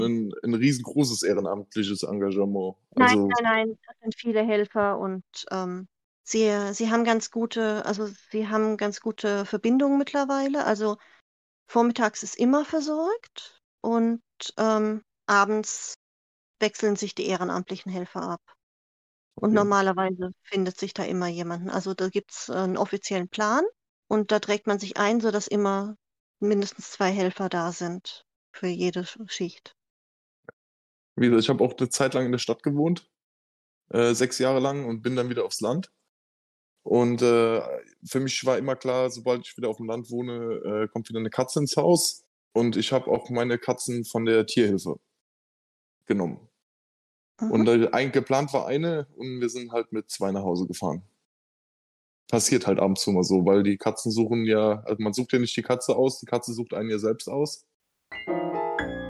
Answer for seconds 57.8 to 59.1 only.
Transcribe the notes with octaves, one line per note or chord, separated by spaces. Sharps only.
B6 C7 F7
E3 F3 D#4 F4 C#5
F4 G#4 A#4 E5 G#5 A5
A#1 C4 G#6